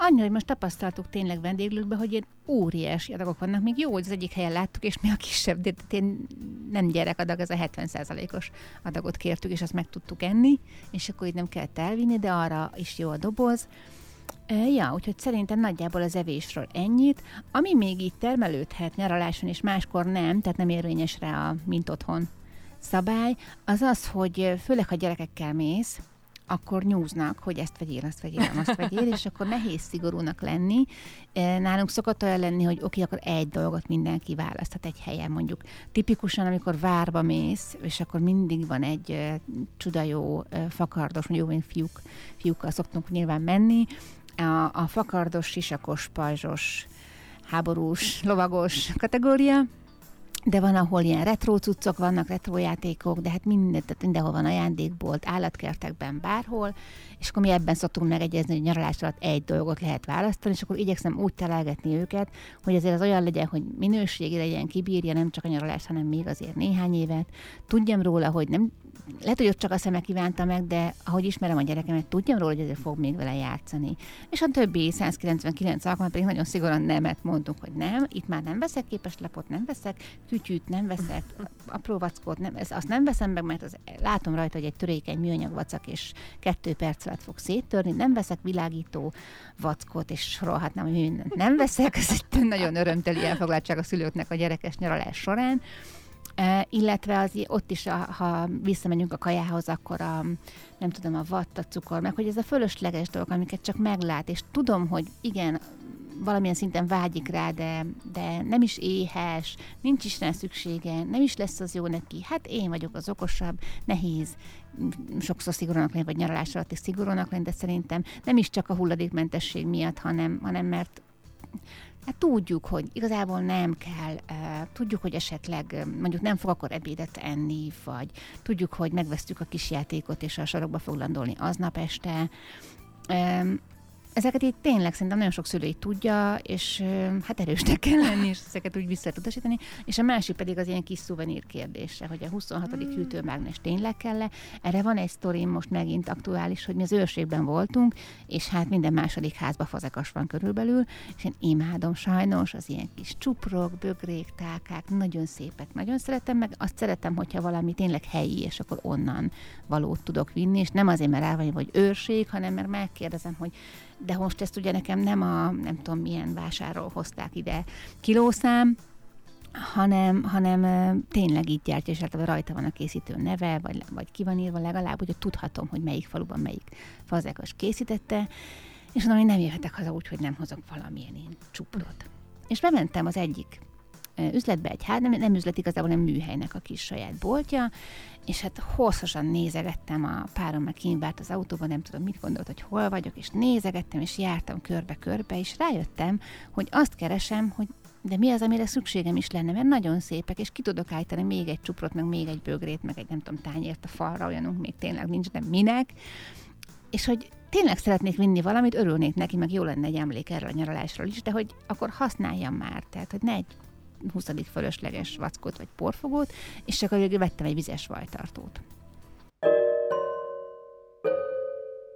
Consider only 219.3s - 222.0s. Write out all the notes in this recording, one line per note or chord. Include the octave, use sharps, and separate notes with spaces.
F#4 A#4 D5 D#5
C#5 C6
A4 C5 C#5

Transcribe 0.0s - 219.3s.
Annyi, hogy most tapasztaltuk tényleg vendéglőkben, hogy ilyen óriási adagok vannak. Még jó, hogy az egyik helyen láttuk, és mi a kisebb, de én nem gyerekadag, ez a 70%-os adagot kértük, és azt meg tudtuk enni, és akkor itt nem kellett elvinni, de arra is jó a doboz. Ja, úgyhogy szerintem nagyjából az evésről ennyit. Ami még így termelődhet nyaraláson, és máskor nem, tehát nem érvényes rá a mint otthon szabály, az az, hogy főleg ha gyerekekkel mész, akkor nyúznak, hogy ezt vegyél, azt vegyél, azt vegyél, és akkor nehéz szigorúnak lenni. E, Nálunk szokott olyan lenni, hogy oké, akkor egy dolgot mindenki választhat egy helyen, mondjuk. Tipikusan, amikor várba mész, és akkor mindig van egy e, csuda jó e, fakardos, mondjuk én fiúk, fiúkkal szoktunk nyilván menni, a, a fakardos, sisakos, pajzsos, háborús, lovagos kategória, de van, ahol ilyen retro cuccok vannak, retro játékok, de hát minden, tehát mindenhol van ajándékbolt, állatkertekben, bárhol, és akkor mi ebben szoktunk megegyezni, hogy nyaralás alatt egy dolgot lehet választani, és akkor igyekszem úgy találgatni őket, hogy azért az olyan legyen, hogy minőségi legyen, kibírja nem csak a nyaralás, hanem még azért néhány évet. Tudjam róla, hogy nem, lehet, hogy ott csak a szeme kívánta meg, de ahogy ismerem a gyerekemet, tudjam róla, hogy azért fog még vele játszani. És a többi 199 alkalommal pedig nagyon szigorúan nemet mondtunk, hogy nem, itt már nem veszek képes lapot, nem veszek, kütyűt nem veszek, apró vackót, nem, ez, azt nem veszem meg, mert az, látom rajta, hogy egy törékeny műanyag vacak, és kettő perc alatt fog széttörni, nem veszek világító vackot, és sorolhatnám, hogy mindent nem veszek, ez egy nagyon örömteli elfoglaltság a szülőknek a gyerekes nyaralás során. E, illetve az, ott is, a, ha visszamegyünk a kajához, akkor a, nem tudom, a vatt, a cukor, meg hogy ez a fölösleges dolgok, amiket csak meglát, és tudom, hogy igen, valamilyen szinten vágyik rá, de, de nem is éhes, nincs is rá szüksége, nem is lesz az jó neki. Hát én vagyok az okosabb, nehéz sokszor szigorúnak lenni, vagy nyaralás alatt is szigorúnak lenni, de szerintem nem is csak a hulladékmentesség miatt, hanem, hanem mert Hát tudjuk, hogy igazából nem kell, tudjuk, hogy esetleg mondjuk nem fog akkor ebédet enni, vagy tudjuk, hogy megvesztük a kis játékot, és a sarokba fog landolni aznap este. Ezeket így tényleg szerintem nagyon sok szülő így tudja, és hát erősnek kell lenni, és ezeket úgy vissza lehet utasítani. És a másik pedig az ilyen kis szuvenír kérdése, hogy a 26. Mm. hűtőmágnes tényleg kell -e. Erre van egy sztorim most megint aktuális, hogy mi az őrségben voltunk, és hát minden második házba fazekas van körülbelül, és én imádom sajnos az ilyen kis csuprok, bögrék, tálkák, nagyon szépek, nagyon szeretem, meg azt szeretem, hogyha valami tényleg helyi, és akkor onnan valót tudok vinni, és nem azért, mert rá vagy, vagy őrség, hanem mert megkérdezem, hogy de most ezt ugye nekem nem a, nem tudom milyen vásárról hozták ide kilószám, hanem, hanem tényleg így gyártja, és általában rajta van a készítő neve, vagy, vagy ki van írva legalább, hogy tudhatom, hogy melyik faluban melyik fazekas készítette, és mondom, hogy nem jöhetek haza úgy, hogy nem hozok valamilyen én csuprot. És bementem az egyik üzletbe, egy hát nem, nem üzlet, igazából nem műhelynek a kis saját boltja, és hát hosszasan nézegettem, a párom meg kint várt az autóban, nem tudom, mit gondolt, hogy hol vagyok, és nézegettem, és jártam körbe-körbe, és rájöttem, hogy azt keresem, hogy de mi az, amire szükségem is lenne, mert nagyon szépek, és ki tudok állítani még egy csuprot, meg még egy bögrét, meg egy nem tudom, tányért a falra, olyanunk még tényleg nincs, de minek. és hogy tényleg szeretnék vinni valamit, örülnék neki, meg jó lenne egy emlék erről a nyaralásról is, de hogy akkor használjam már, tehát hogy ne egy 20. fölösleges vackot vagy porfogót, és hogy vettem egy vizes vajtartót.